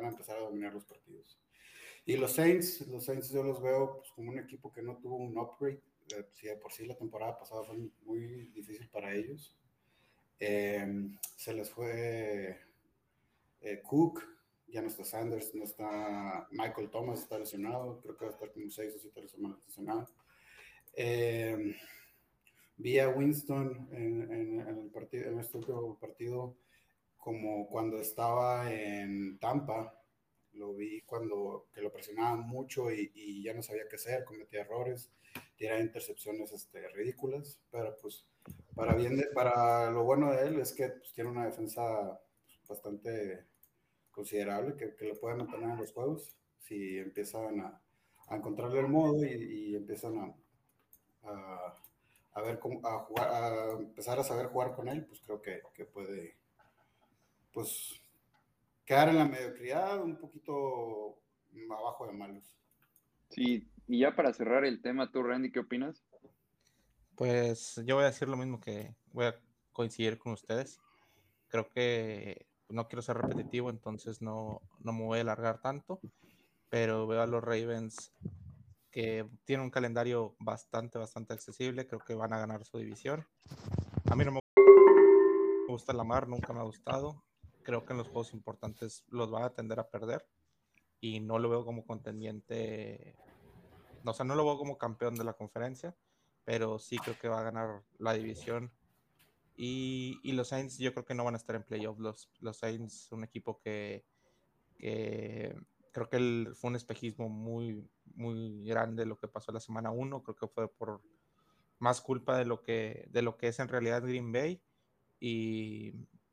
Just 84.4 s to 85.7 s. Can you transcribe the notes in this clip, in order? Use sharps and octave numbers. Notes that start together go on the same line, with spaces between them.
G4
G4
F#4
E4
E4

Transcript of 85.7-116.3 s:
gusta la mar, nunca me ha gustado, creo que en los juegos importantes los van a tender a perder y no lo veo como contendiente, o sea, no lo veo como campeón de la conferencia, pero sí creo que va a ganar la división y, los Saints yo creo que no van a estar en playoff. Los, los Saints, un equipo que, creo que fue un espejismo muy, muy grande lo que pasó la semana 1. Creo que fue por más culpa de lo que, de lo que es en realidad Green Bay. Y,